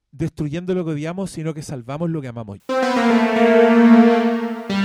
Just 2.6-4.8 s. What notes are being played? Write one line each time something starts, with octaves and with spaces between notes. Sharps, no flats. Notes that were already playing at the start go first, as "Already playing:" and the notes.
C4
B3
A#3
A3
A#3
G3